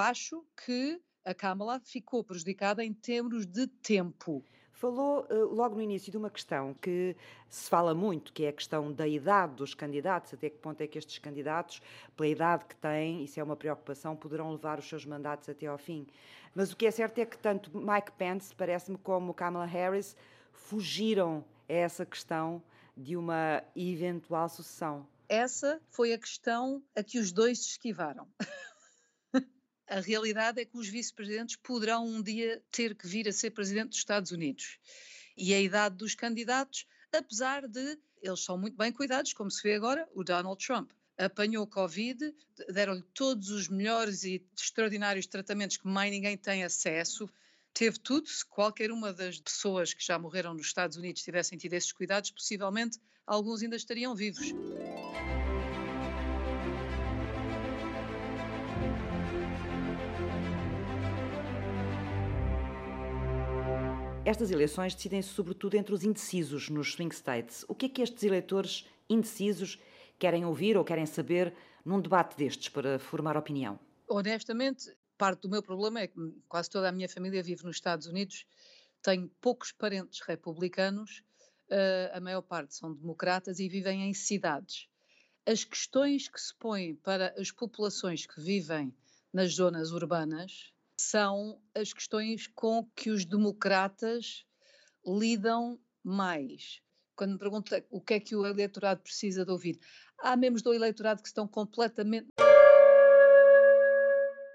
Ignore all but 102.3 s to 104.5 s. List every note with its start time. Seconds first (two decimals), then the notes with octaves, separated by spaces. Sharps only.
102.38 A#3 C#5 D5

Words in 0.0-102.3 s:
acho que a Kamala ficou prejudicada em termos de tempo. Falou uh, logo no início de uma questão que se fala muito, que é a questão da idade dos candidatos, até que ponto é que estes candidatos, pela idade que têm, isso é uma preocupação, poderão levar os seus mandatos até ao fim. Mas o que é certo é que tanto Mike Pence, parece-me, como Kamala Harris, fugiram a essa questão de uma eventual sucessão. Essa foi a questão a que os dois se esquivaram. A realidade é que os vice-presidentes poderão um dia ter que vir a ser presidente dos Estados Unidos. E a idade dos candidatos, apesar de eles são muito bem cuidados, como se vê agora, o Donald Trump apanhou Covid, deram-lhe todos os melhores e extraordinários tratamentos que mais ninguém tem acesso. Teve tudo. Se qualquer uma das pessoas que já morreram nos Estados Unidos tivessem tido esses cuidados, possivelmente alguns ainda estariam vivos. Estas eleições decidem-se sobretudo entre os indecisos nos swing states. O que é que estes eleitores indecisos querem ouvir ou querem saber num debate destes para formar opinião? Honestamente, parte do meu problema é que quase toda a minha família vive nos Estados Unidos, tenho poucos parentes republicanos, eh, a maior parte são democratas e vivem em cidades. As questões que se põem para as populações que vivem nas zonas urbanas são as questões com que os democratas lidam mais. Quando me pergunta o que é que o eleitorado precisa de ouvir, há membros do eleitorado que estão completamente